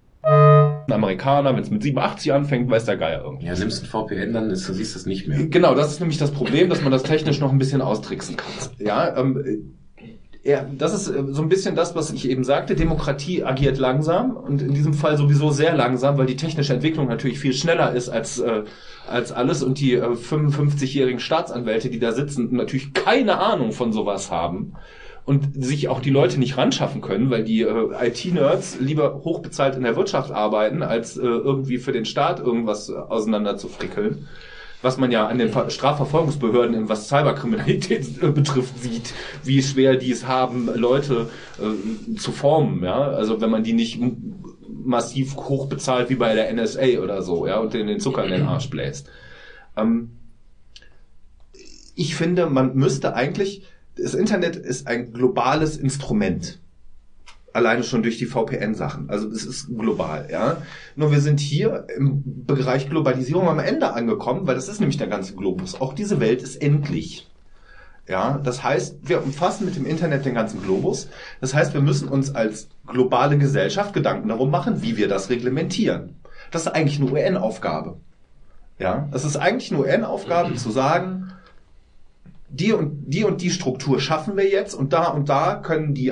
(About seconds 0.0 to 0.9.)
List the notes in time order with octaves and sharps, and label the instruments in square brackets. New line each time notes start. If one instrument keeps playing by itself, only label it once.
[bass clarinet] D3 [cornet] D#5